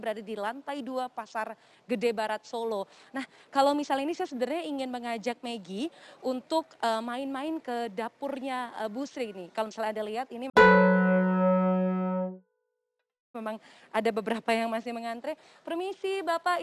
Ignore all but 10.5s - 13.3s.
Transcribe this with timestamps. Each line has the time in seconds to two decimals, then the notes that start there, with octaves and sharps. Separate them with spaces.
10.57 F#3 A4 B4 C5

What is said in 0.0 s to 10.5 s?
berada di lantai dua Pasar Gede Barat Solo. Nah kalau misalnya ini saya sebenarnya ingin mengajak Maggie untuk eh, main-main uh, ke dapurnya uh, Busri ini. Kalau misalnya Anda lihat ini